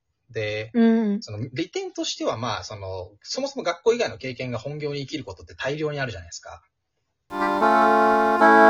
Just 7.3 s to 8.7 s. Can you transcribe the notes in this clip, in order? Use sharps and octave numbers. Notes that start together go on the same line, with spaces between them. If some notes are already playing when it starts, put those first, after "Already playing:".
Already playing: G3 D4 F4
G4
A3 C#4 F4 A4
A3 C#4 E4 A4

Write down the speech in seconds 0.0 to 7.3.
で、ーうん。その利点としてはまあ、その、そもそも学校以外の経験が本業に生きることって大量にあるじゃないですか。